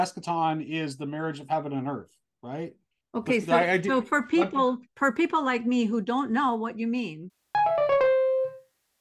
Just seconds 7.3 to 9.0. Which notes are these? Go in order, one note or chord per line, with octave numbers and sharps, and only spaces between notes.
G#5
E5
D5
C#5
C5